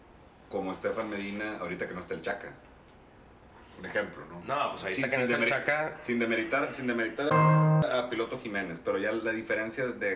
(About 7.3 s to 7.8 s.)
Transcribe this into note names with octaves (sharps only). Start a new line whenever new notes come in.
D#3 C5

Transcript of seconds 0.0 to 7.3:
como Estefan Medina, ahorita que no está el Chaca. Un ejemplo, ¿no? No, pues que no está demeri- Chaca- Sin demeritar, sin demeritar